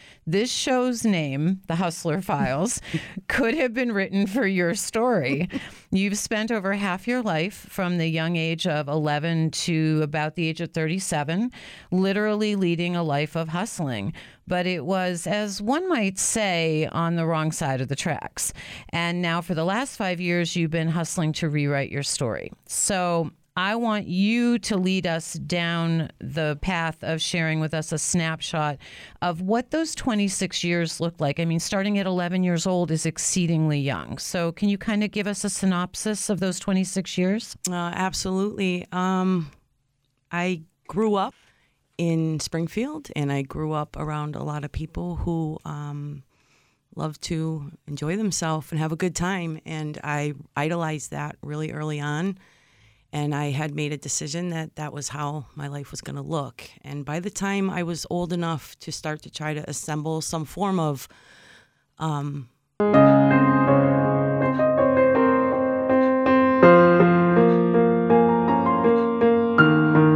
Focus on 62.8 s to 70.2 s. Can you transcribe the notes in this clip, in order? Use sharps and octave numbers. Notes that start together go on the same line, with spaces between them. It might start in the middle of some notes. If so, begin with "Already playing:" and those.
Already playing: G#3
C#3 D#5
C4 C5
C#3 C#5
C#3
C4 C5
D#5
C4 C#5
C5
C4 A#4
C4
C4
C4
F3 C5
F3
A#3
A#3
A#3 G#5
A#5
C#4 A#5
C6
A#3
A#3
D#3 F6
D#3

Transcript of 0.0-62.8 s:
this show's name, The Hustler Files, could have been written for your story. You've spent over half your life from the young age of 11 to about the age of 37, literally leading a life of hustling. But it was, as one might say, on the wrong side of the tracks. And now, for the last five years, you've been hustling to rewrite your story. So, I want you to lead us down the path of sharing with us a snapshot of what those 26 years looked like. I mean, starting at 11 years old is exceedingly young. So, can you kind of give us a synopsis of those 26 years? Uh, absolutely. Um, I grew up in Springfield and I grew up around a lot of people who um, love to enjoy themselves and have a good time. And I idolized that really early on and I had made a decision that that was how my life was going to look. And by the time I was old enough to start to try to assemble some form of um,